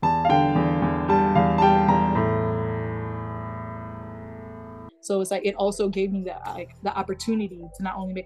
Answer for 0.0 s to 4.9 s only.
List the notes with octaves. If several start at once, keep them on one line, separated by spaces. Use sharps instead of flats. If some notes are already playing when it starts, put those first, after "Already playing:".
E2 A5
F5
D3 G5
E2
E2
G3 A5
E2 F5
A5
G3 G5
E2 A#5
A2